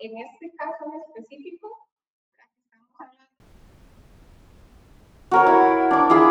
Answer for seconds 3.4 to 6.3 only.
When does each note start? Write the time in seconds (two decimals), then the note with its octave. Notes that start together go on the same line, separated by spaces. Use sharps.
5.31 F#4 A#4 C#5
5.47 E4
5.91 D4 D6
6.10 E4 F4 G#4 E5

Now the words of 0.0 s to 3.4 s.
en este caso en específico, estamos hablando